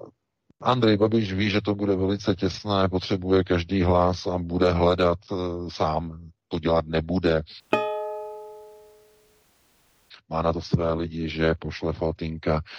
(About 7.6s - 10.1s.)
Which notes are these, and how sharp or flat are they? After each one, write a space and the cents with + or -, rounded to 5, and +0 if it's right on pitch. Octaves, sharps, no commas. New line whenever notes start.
G#4 +45 D#5 +0